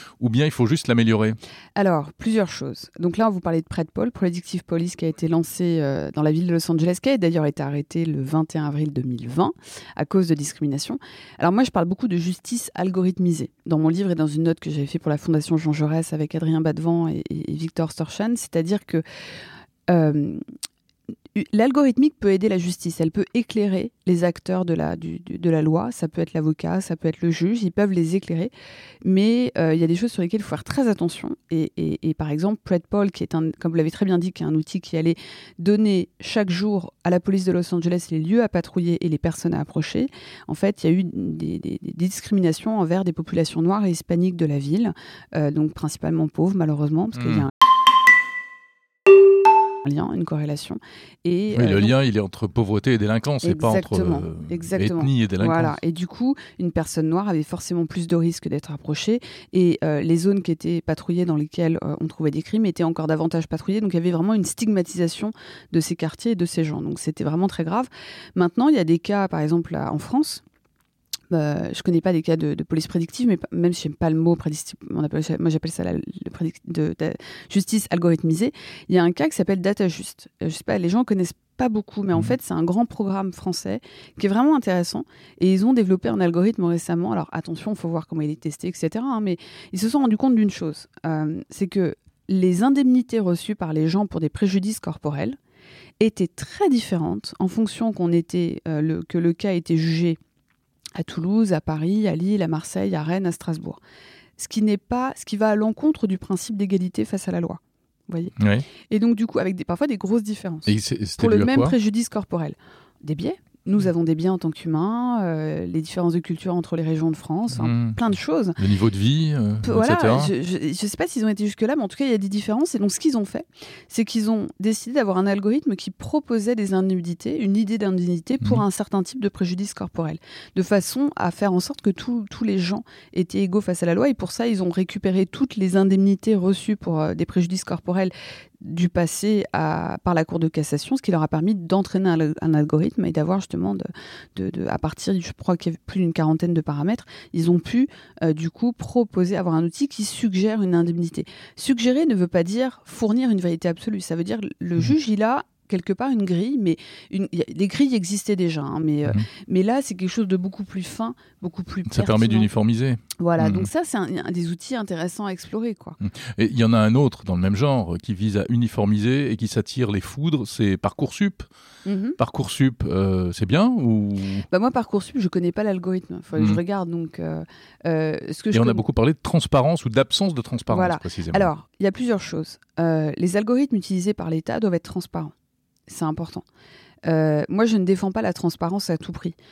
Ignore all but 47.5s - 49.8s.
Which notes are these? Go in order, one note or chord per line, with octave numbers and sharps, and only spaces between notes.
C6
C6
B6
G4
A5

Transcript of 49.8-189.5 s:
un lien, une corrélation. Et, oui, le euh, lien, il est entre pauvreté et délinquance, c'est pas entre ethnie et délinquance. Voilà, et du coup, une personne noire avait forcément plus de risques d'être approchée et euh, les zones qui étaient patrouillées dans lesquelles euh, on trouvait des crimes étaient encore davantage patrouillées. Donc il y avait vraiment une stigmatisation de ces quartiers et de ces gens. Donc c'était vraiment très grave. Maintenant, il y a des cas, par exemple, en France, euh, je connais pas des cas de, police prédictive, mais même si j'aime pas le mot prédictive, on appelle moi j'appelle ça la, de, justice algorithmisée. Il y a un cas qui s'appelle DataJust. Euh, je sais pas, les gens connaissent pas beaucoup, mais en mmh. fait c'est un grand programme français qui est vraiment intéressant. Et ils ont développé un algorithme récemment. Alors attention, il faut voir comment il est testé, etc. Hein, mais ils se sont rendus compte d'une chose, euh, c'est que les indemnités reçues par les gens pour des préjudices corporels étaient très différentes en fonction qu'on était le, que le cas était jugé à Toulouse, à Paris, à Lille, à Marseille, à Rennes, à Strasbourg. Ce qui n'est pas, ce qui va à l'encontre du principe d'égalité face à la loi. Voyez. Et donc du coup, avec des, parfois des grosses différences. pour le même préjudice corporel, des biais, nous avons des biens en tant qu'humains, euh, les différences de culture entre les régions de France, mmh. plein de choses. Le niveau de vie, euh, voilà, Je ne sais pas s'ils ont été jusque-là, mais en tout cas, il y a des différences. Et donc, ce qu'ils ont fait, c'est qu'ils ont décidé d'avoir un algorithme qui proposait des indemnités, une idée d'indemnité pour mmh. un certain type de préjudice corporel, de façon à faire en sorte que tous les gens étaient égaux face à la loi. Et pour ça, ils ont récupéré toutes les indemnités reçues pour euh, des préjudices corporels du passé à, par la Cour de cassation, ce qui leur a permis d'entraîner un, algorithme et d'avoir justement, de, à partir, je crois qu'il y avait plus d'une quarantaine de paramètres, ils ont pu euh, du coup proposer, avoir un outil qui suggère une indemnité. Suggérer ne veut pas dire fournir une vérité absolue, ça veut dire le mmh. juge, il a quelque part une grille, mais une, les grilles existaient déjà, hein, mais, euh, mhm. mais là c'est quelque chose de beaucoup plus fin, beaucoup plus. Ça permet d'uniformiser. Voilà, mhm. donc ça c'est un, des outils intéressants à explorer, quoi. Mhm. Et il y en a un autre dans le même genre qui vise à uniformiser et qui s'attire les foudres, c'est parcoursup. Parcoursup, euh, c'est bien ou? Bah moi parcoursup, je connais pas l'algorithme, je regarde donc. Euh, ce que et on a beaucoup parlé de transparence ou d'absence de transparence voilà. précisément. Alors il y a plusieurs choses. les algorithmes utilisés par l'État doivent être transparents c'est important. Euh, moi, je ne défends pas la transparence à tout prix,